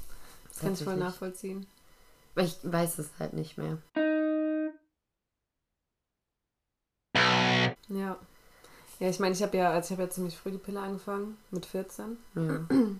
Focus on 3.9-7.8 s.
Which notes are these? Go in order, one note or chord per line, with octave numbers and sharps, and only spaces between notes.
D#4
B1